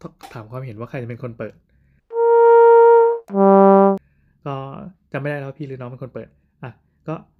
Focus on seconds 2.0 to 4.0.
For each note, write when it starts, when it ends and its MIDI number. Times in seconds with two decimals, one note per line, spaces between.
2.13 3.15 70
3.32 3.95 55